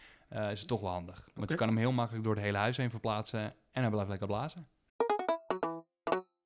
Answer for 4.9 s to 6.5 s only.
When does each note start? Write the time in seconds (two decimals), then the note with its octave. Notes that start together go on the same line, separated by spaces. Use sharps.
5.00 A#4
5.10 G#4
5.19 F#4
5.28 E4
5.50 F#3
5.63 E3
6.07 E3
6.12 F#3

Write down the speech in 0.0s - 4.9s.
eh, is het toch wel handig. Want je kan hem heel makkelijk door het hele huis heen verplaatsen en hij blijft lekker blazen.